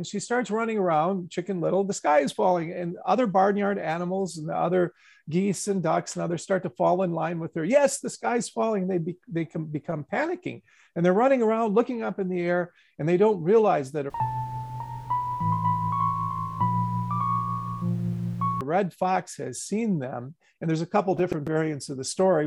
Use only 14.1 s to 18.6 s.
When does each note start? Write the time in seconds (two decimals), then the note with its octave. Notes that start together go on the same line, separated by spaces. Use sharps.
14.14 A#5
14.20 B2 A5
14.80 A#5
15.10 B5
15.40 A2 E3 B5
15.52 C6
15.65 B5
15.92 C#6
16.00 C6
16.31 C6
16.60 A#2 F3 B5
17.11 D6
17.20 C#6
17.81 A#2 F3
18.41 C#6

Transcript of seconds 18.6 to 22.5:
red fox has seen them. And there's a couple different variants of the story.